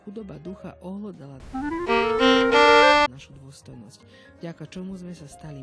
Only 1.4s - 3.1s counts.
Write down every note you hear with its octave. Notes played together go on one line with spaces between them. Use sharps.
C4
D4
E4
F4
A#3 G4
A4
C4 A#4
A#4
D4 A#4
A#4
C5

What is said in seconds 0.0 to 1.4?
chudoba ducha ohlodala